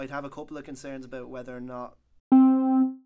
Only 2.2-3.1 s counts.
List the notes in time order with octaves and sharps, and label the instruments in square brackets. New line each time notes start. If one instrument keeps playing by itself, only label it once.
[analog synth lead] C4